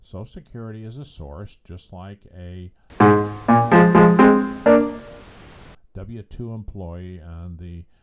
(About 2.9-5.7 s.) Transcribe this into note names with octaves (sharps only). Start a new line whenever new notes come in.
G#2
A#2
F3 G#3
F3 G#3
G#3 C4
A#3 D4